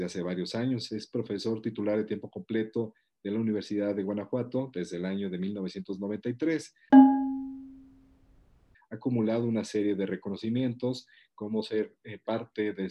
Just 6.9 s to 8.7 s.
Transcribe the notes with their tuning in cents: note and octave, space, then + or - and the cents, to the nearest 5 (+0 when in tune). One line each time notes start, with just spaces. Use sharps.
C4 +35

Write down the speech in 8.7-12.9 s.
Ha acumulado una serie de reconocimientos como ser eh, parte del